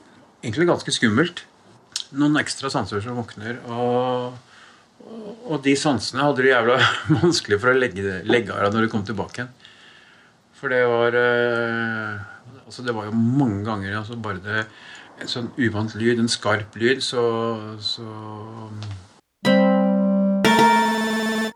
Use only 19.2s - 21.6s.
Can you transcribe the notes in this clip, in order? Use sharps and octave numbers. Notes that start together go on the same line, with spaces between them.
G3 C4 B5
A3 A#4 A6
A#4